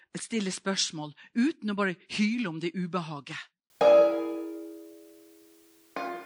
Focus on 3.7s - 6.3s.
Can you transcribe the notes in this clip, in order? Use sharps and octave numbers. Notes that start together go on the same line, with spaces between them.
E4 G#4 A#4 D5 G#5
F4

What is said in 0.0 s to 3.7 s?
stille spørsmål, uten å bare hyle om det ubehaget.